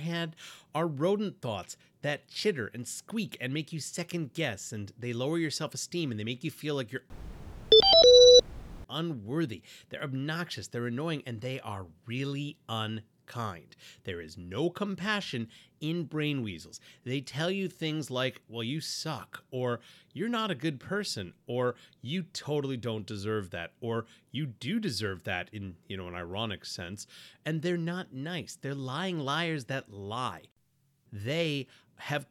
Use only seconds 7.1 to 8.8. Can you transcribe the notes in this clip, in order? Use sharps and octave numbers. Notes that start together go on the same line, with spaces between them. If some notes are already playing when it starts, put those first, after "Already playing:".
A4
G5
E5
B4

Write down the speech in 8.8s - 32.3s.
unworthy. They're obnoxious, they're annoying, and they are really unkind kind. There is no compassion in brain weasels. They tell you things like, well, you suck, or you're not a good person, or you totally don't deserve that, or you do deserve that in, you know, an ironic sense. And they're not nice. They're lying liars that lie. They have